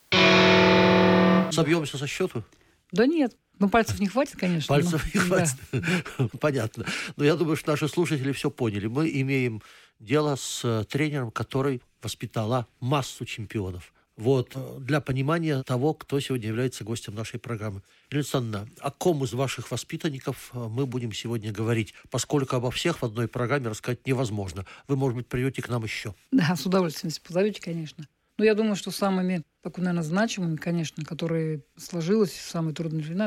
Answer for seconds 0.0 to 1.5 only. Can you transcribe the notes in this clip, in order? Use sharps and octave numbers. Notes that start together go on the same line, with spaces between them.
F#3 E4